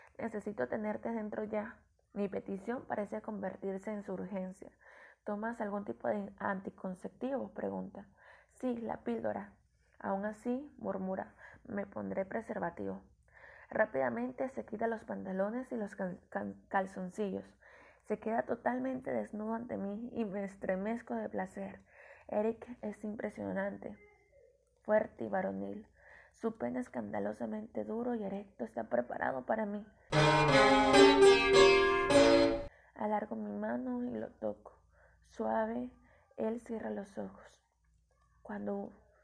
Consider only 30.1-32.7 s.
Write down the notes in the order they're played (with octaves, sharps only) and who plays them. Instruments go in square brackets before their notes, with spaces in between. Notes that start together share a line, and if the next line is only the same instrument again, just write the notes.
[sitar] G#2 D3
C3 G#3
A3 C#4 G4
A#3 G4
A#3 F4 C#5
A2 C#4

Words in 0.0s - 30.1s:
Necesito tenerte dentro ya. Mi petición parece convertirse en su urgencia. ¿Tomas algún tipo de anticonceptivo? pregunta. Sí, la píldora. Aún así, murmura, me pondré preservativo. Rápidamente se quita los pantalones y los calzoncillos. Se queda totalmente desnudo ante mí y me estremezco de placer. Eric es impresionante, fuerte y varonil. Su pene escandalosamente duro y erecto está preparado para mí.